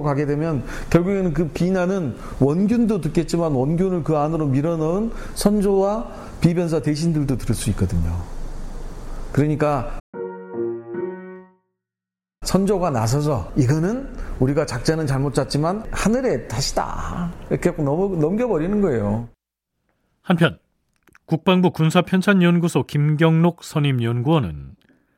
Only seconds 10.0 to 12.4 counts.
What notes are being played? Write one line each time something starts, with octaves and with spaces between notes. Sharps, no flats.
F#3 A#4
A#2
F#3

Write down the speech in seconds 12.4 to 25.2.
선조가 나서서 이거는 우리가 작전은 잘못 짰지만 하늘의 탓이다. 이렇게 넘겨버리는 거예요. 한편 국방부 군사편찬연구소 김경록 선임연구원은